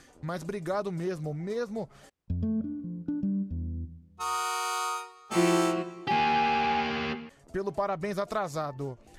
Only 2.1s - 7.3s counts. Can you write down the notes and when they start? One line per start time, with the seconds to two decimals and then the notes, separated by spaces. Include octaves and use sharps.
2.30 F2
2.43 A3
2.64 D4
2.84 F3
3.08 D4
3.23 G3
3.50 E2
4.20 F#4 A#4 D#6
5.31 F3 E4 F#4 G4 A4
6.08 A#3 G4 G#5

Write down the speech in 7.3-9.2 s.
pelo parabéns atrasado.